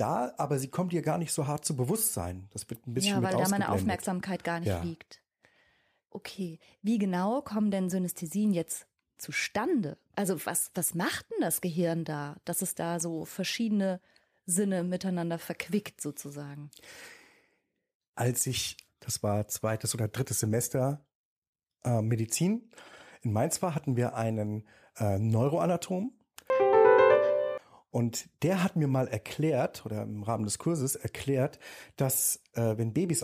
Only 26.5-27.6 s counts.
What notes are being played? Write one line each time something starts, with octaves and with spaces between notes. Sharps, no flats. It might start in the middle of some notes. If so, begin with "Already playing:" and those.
Already playing: C5
G4
A4
B4
C5
D5